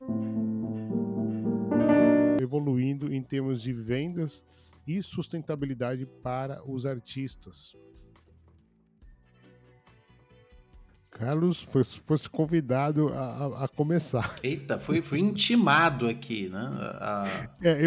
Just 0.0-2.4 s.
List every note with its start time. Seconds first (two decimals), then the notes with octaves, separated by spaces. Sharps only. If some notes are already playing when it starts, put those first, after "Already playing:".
Already playing: C4
0.08 A2
0.36 A3
0.63 A2
0.90 G3 A#3
1.17 A2
1.44 G3 A#3
1.71 A#2 D4
1.80 D#4
1.89 D4
1.97 F#3 A#3